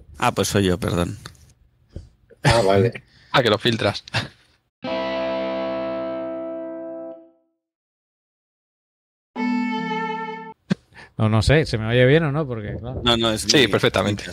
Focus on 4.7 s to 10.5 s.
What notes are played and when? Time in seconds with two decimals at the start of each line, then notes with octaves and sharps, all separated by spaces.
4.84 C4 E4
9.36 G#3 B3 A4
9.78 F3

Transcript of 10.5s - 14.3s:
No, no sé, ¿se me oye bien o no? Porque, claro. No, no, es Sí, perfectamente.